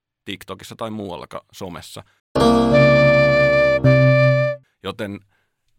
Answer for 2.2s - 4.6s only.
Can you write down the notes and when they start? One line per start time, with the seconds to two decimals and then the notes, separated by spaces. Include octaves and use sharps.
2.36 C2 A#3
2.72 C#3 D5
3.84 C3 D5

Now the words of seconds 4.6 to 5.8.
Joten